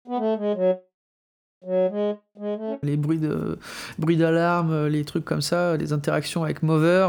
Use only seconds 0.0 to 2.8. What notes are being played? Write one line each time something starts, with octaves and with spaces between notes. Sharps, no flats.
B3
A3
G#3
F#3
F#3
G#3
G#3
A3
C#4